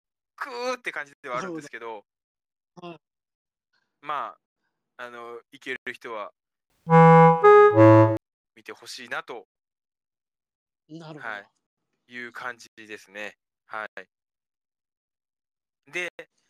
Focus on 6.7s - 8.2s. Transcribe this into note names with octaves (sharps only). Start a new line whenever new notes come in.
E3
G#4
A2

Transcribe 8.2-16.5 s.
見てほしいなとなるほど。はいいう感じですね。はい。で、